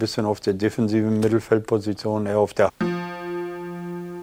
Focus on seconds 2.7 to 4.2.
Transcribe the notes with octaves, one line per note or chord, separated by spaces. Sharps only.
F3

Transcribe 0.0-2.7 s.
bisschen auf der defensiven Mittelfeldposition, eher auf der